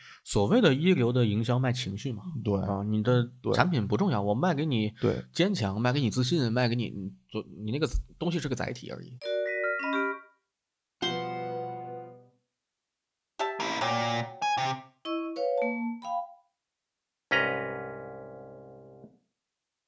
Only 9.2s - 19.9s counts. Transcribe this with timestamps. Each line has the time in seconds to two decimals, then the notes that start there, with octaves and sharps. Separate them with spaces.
9.22 F#4 A#4 D5
9.46 A#6 B6 D#7
9.64 F6 B6
9.79 C#4 D#5 B5 F6
9.93 G4 D#5 C#6 F6 D7
11.02 B2 F3 G3 B3 C5 F#5 C6
13.39 G4 E5 A5
13.60 A#3 E4
13.81 A#2 F#3 G5
14.42 G#5
14.57 C3
15.05 E4 D#5 C#6 E6
15.36 B4 C#5 F5
15.58 A#3 A5
16.02 F5 G5 B5
17.31 C2 G#2 C#4 B4 D#5 A#5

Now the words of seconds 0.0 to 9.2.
所谓的一流的营销卖情绪嘛。对啊，你的产品不重要，我卖给你对坚强，卖给你自信，卖给你你做你那个东西是个载体而已。